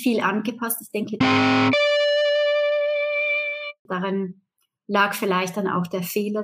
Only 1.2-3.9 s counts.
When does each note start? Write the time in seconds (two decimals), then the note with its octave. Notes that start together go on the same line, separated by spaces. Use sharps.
1.21 C4 G#4 G5
1.73 D5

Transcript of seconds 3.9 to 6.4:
daran lag vielleicht dann auch der Fehler,